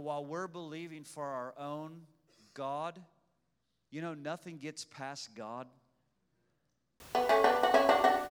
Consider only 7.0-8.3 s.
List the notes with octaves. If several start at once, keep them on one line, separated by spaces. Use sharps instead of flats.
B3
A3 C#4
B3 D4
F#4
C#4 E4
D4 F#4
D4 F#4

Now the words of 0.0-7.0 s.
while we're believing for our own God, you know, nothing gets past God.